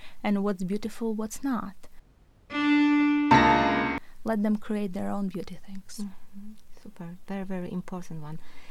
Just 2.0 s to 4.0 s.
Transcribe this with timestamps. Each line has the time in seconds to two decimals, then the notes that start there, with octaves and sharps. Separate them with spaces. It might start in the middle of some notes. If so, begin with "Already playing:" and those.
2.51 D4
3.31 C#2 A#3 A5 A#6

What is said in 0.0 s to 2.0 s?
and what's beautiful, what's not.